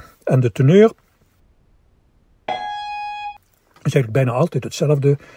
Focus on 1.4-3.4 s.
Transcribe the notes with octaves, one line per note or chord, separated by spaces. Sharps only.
F#5 G#5